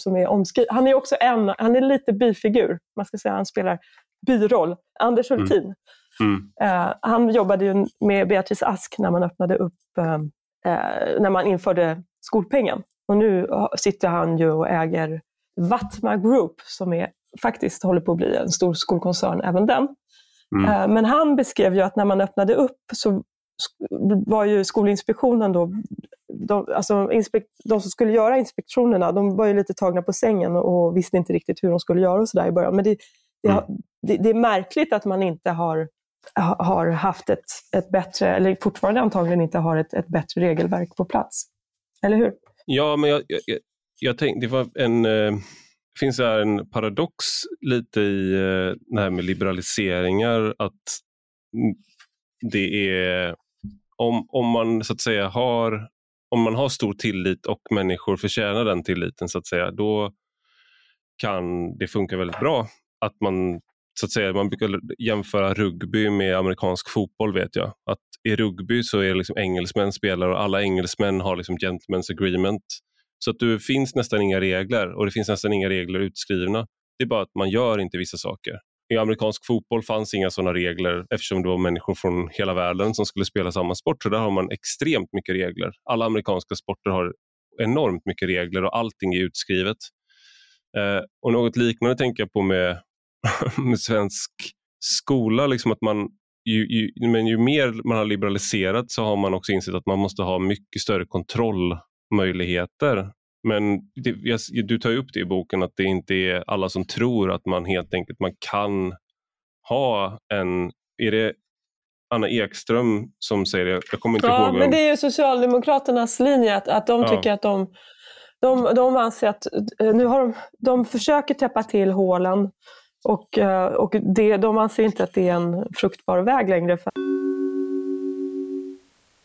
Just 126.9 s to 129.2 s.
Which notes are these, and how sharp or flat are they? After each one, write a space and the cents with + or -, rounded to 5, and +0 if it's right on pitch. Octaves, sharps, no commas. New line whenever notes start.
C#4 +0 F#4 +30